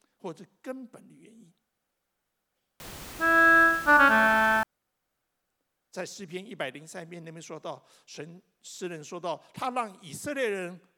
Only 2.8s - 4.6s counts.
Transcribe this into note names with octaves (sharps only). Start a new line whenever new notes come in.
E4
D4
C#4
A3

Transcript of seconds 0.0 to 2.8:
或者根本的原因，